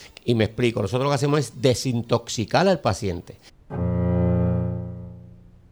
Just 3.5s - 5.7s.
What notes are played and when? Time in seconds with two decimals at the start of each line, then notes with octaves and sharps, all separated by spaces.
3.71 F2 A#2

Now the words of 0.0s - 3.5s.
y me explico, nosotros lo que hacemos es desintoxicar al paciente.